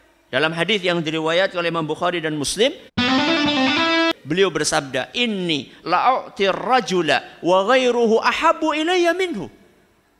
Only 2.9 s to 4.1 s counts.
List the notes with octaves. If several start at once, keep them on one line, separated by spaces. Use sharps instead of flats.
B3
C4
D4
E4
D4
D4
C4
D4
E4